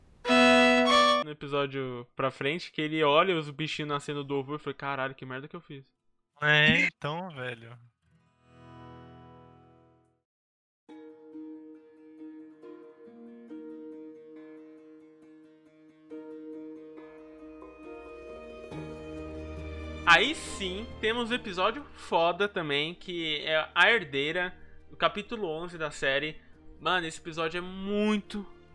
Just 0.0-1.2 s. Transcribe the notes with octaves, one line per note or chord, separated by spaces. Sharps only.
B3 E5
D5 C#6